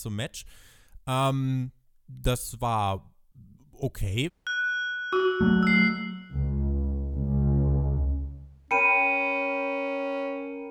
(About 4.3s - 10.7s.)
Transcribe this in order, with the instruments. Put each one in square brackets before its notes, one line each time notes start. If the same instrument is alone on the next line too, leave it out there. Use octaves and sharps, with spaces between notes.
[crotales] F#6
[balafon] F#4 [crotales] E6
[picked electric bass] F#3 A3
[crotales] E6 C7
[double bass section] C#2
C#2
[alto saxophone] C#4 [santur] A#4 G5 B5 [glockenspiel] C#7 D#7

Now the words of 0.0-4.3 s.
zum Match. Ähm, das war okay.